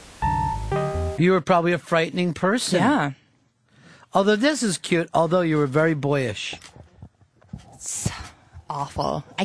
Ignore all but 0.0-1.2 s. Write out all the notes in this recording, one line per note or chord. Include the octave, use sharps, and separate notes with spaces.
C2 F#2 D3 A5 A#5
G#1
D3 F#3 G4 D#5
E2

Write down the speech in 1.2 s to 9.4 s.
you were probably a frightening person. Yeah. Although this is cute, although you were very boyish. Awful. I